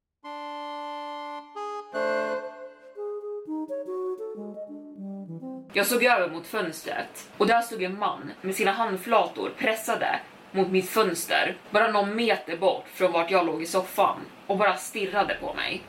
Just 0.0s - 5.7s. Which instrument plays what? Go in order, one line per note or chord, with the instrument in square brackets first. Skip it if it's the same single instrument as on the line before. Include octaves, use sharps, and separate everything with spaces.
[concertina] D4 C6
G#4
[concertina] A3 D4 F#6 [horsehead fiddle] C5
[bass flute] G#4
G#4
D#4
C#5
F#4
A4
G#3
D#5
D4
G3
E3
C4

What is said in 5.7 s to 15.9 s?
Jag såg över mot fönstret och där stod en man med sina handflator pressade mot mitt fönster, bara någon meter bort från vart jag låg i soffan och bara stirrade på mig.